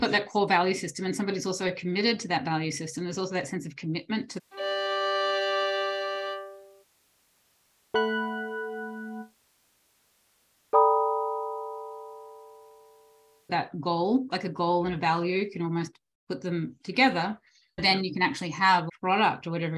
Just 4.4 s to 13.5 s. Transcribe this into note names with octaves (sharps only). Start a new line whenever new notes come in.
G4 D5
A3 F#5 B5 F#6
A4 D5 G5 A#5 B5 D#6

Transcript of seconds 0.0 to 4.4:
got that core value system and somebody's also committed to that value system, there's also that sense of commitment to